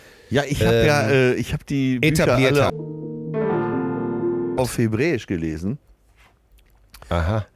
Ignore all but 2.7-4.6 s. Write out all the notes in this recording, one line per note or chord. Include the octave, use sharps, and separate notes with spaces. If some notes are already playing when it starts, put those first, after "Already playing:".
Already playing: D#3 A#3 A4
D#4
A#3
D#3
A3
G3
A#2 D3 F3
C2
A#3
F3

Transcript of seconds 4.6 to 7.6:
auf Hebräisch gelesen. Aha.